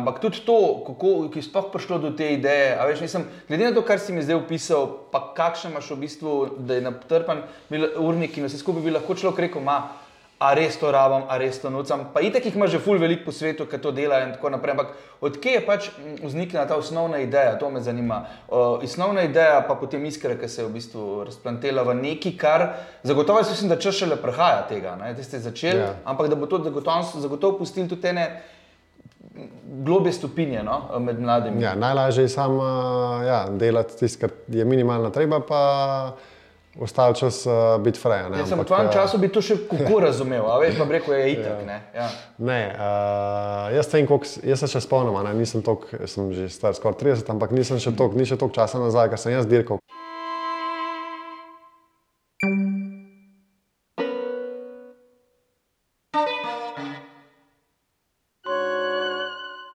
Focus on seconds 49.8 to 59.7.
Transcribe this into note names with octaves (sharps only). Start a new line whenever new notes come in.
E4 C6
G3 D7
B3 C#4 A#4 B4
D4
B4
A#3
C#3
G#2 D4 F#4 C#5 C6 F#6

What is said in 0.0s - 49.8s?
Ampak tudi to, kako je sploh prišlo do te ideje. Veš, nisem, glede na to, kar si mi zdaj opisal, pa kakšen imaš v bistvu, da je natrpan urnik in vse skupaj bi lahko človek rekel, ma a res to rabim, a res to nucam. Pa itek jih ima že ful veliko po svetu, ki to delajo in tako naprej. Ampak odkje je pač vzniknila ta osnovna ideja, to me zanima. Uh, osnovna ideja pa potem iskra, ki se je v bistvu razplantela v neki, kar zagotovo jaz mislim, da če še le prehaja tega, da ste začeli, yeah. Ja. ampak da bo to zagotovo, zagotovo pustili tudi ene. Globe stopinje no, med mladimi. Ja, najlažje je samo ja, delati tisto, kar je minimalna treba, pa ostali čas uh, biti freja. Jaz sem v tvojem uh, času bi to še kako razumel, a veš, pa rekel, je itak. Ja. Ne, ja. ne uh, jaz, vem, koliko, jaz se še spomnim, ne, nisem tok, sem že star skoraj 30, ampak nisem še tok, ni še toliko časa nazaj, ker sem jaz dirkal